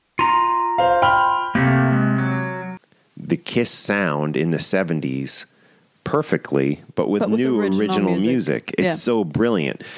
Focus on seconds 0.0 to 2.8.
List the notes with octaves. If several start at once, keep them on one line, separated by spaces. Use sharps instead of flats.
F4 A#5
C5 F5
G5 B5 F6
C3 A3 A#3
G#3
F#3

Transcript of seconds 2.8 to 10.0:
the Kiss sound in the '70s perfectly, but with But with new original original, music. music. It's Yeah. so brilliant.